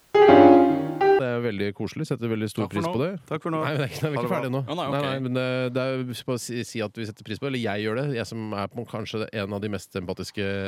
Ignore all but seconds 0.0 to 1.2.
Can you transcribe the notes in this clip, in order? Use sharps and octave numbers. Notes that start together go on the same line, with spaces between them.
G#4
G4
G2 C#4 F4
D#3
G4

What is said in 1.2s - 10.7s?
Det er veldig koselig. Setter veldig stor pris på det. Takk for nå. Nei, men det er ikke, vi er ikke ferdige nå. bra. Nei, ok. nei, men det, det er bare å si, si at vi setter pris på det. Eller jeg gjør det. Jeg som er på, kanskje en av de mest empatiske